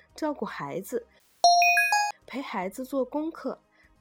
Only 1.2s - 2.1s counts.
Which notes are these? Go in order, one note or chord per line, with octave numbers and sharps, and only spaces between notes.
F5
D#7
G#6
G#5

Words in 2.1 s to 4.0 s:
陪孩子做功课。